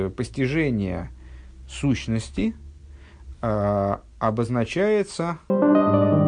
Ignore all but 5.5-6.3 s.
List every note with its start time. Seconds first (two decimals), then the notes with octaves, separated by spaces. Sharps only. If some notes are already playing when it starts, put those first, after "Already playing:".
Already playing: G3 C5
5.62 D4
5.75 D#5
5.88 G#2
5.94 D5
6.12 D#3